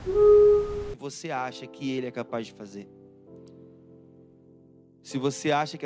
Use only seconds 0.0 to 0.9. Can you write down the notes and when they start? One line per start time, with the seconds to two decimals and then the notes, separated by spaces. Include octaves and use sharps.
0.05 F#4
0.13 G#4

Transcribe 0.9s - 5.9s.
você acha que ele é capaz de fazer. Se você acha que